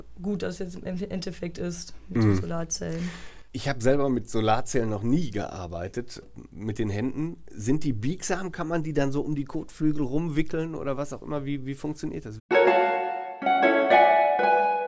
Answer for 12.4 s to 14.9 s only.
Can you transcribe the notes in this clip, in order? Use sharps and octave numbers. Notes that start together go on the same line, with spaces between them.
F#4 A4 A#4 C#5
F#4 F5 A5
C#4 F#5
C#4 E4 A4 C#5
D5 E5 F#5 G#5
B4 G#5